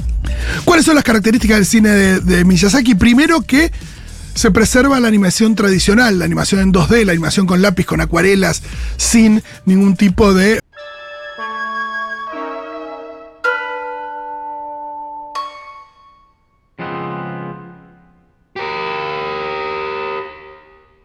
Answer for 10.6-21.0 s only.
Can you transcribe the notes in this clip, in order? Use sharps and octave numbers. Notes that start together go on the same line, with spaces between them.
D5 E6 G#6 A6
A3 C#6
C#4 D#4 A#4 E5
D4 B4 F6
C#6
C#3 F3 G3 G#3 B3 C4
G4 A#4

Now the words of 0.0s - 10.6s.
¿Cuáles son las características del cine de, de Miyazaki? Primero que se preserva la animación tradicional, la animación en 2D, la animación con lápiz, con acuarelas, sin ningún tipo de.